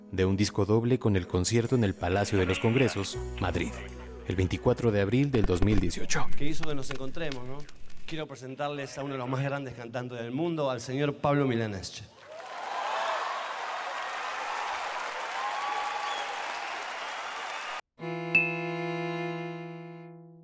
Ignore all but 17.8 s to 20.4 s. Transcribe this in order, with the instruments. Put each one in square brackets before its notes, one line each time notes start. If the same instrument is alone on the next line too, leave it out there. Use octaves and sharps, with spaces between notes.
[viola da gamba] E3 F4
[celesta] D#7 E7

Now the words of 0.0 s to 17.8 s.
de un disco doble con el concierto en el Palacio de los Congresos, Madrid, el 24 de abril del 2018. Que hizo que nos encontremos, ¿no? Quiero presentarles a uno de los más grandes cantantes del mundo, al señor Pablo Milanés.